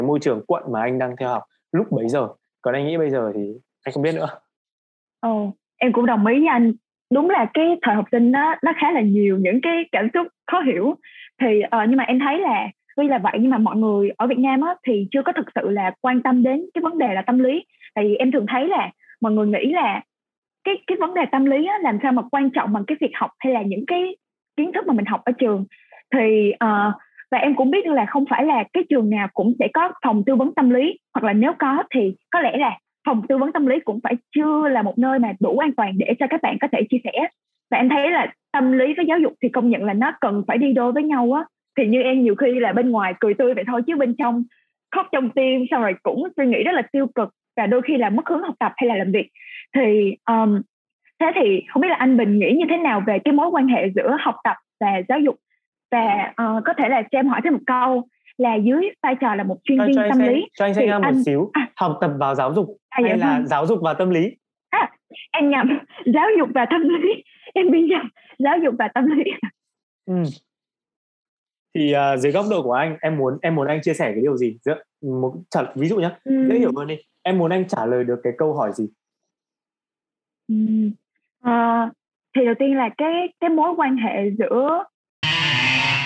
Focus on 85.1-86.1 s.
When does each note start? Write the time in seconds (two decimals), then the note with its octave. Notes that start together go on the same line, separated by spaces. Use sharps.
85.24 D#3
85.32 E3
85.42 D3
85.51 B2
85.62 C3
85.78 C#3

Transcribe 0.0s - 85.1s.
môi trường quận mà anh đang theo học lúc bấy giờ. Còn anh nghĩ bây giờ thì anh không biết nữa. Ồ oh, em cũng đồng ý với anh. Đúng là cái thời học sinh đó nó khá là nhiều những cái cảm xúc khó hiểu. Thì uh, nhưng mà em thấy là tuy là vậy nhưng mà mọi người ở Việt Nam á, thì chưa có thực sự là quan tâm đến cái vấn đề là tâm lý. Tại vì em thường thấy là mọi người nghĩ là cái cái vấn đề tâm lý á, làm sao mà quan trọng bằng cái việc học hay là những cái kiến thức mà mình học ở trường. Thì uh, và em cũng biết là không phải là cái trường nào cũng sẽ có phòng tư vấn tâm lý hoặc là nếu có thì có lẽ là phòng tư vấn tâm lý cũng phải chưa là một nơi mà đủ an toàn để cho các bạn có thể chia sẻ. Và em thấy là tâm lý với giáo dục thì công nhận là nó cần phải đi đôi với nhau á. Thì như em nhiều khi là bên ngoài cười tươi vậy thôi chứ bên trong khóc trong tim xong rồi cũng suy nghĩ rất là tiêu cực và đôi khi là mất hướng học tập hay là làm việc thì um, thế thì không biết là anh Bình nghĩ như thế nào về cái mối quan hệ giữa học tập và giáo dục? Và uh, có thể là cho em hỏi thêm một câu là dưới vai trò là một chuyên viên tâm xem, lý cho anh xem anh... một xíu. À, học tập vào giáo dục à, hay là vâng. giáo dục và tâm lý? À, em nhầm. Giáo dục và tâm lý. Em bị nhầm. Giáo dục và tâm lý. Ừ. thì uh, dưới góc độ của anh em muốn em muốn anh chia sẻ cái điều gì giữa một trả, ví dụ nhé ừ. dễ hiểu hơn đi. Em muốn anh trả lời được cái câu hỏi gì ừ. Ờ, thì đầu tiên là cái cái mối quan hệ giữa